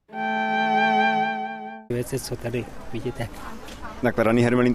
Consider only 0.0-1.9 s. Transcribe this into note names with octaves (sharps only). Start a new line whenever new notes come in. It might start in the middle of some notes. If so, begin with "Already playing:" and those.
A3 G5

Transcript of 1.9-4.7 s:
věci, co tady vidíte. Nakladaný hermelín